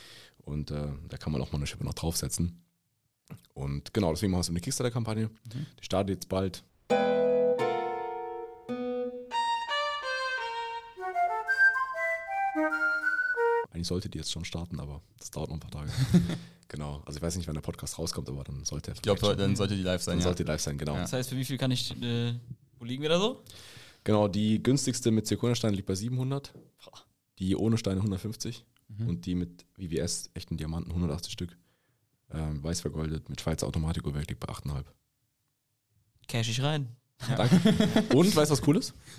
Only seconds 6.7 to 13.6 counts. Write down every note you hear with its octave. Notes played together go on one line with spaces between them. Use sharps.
E2 G#3 B4 E5 G5
F4 A4 A#4 F#5
B3
A#5
D5
C5
A#4
F#4
F5
A4
G6
C6
E5
G5
D#4
F6
F#6
A#4